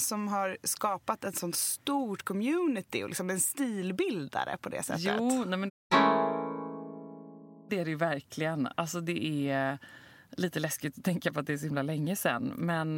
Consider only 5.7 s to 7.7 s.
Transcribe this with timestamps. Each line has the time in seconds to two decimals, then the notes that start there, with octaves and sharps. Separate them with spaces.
5.91 E3 G#3 A3 C#4 E4 A#4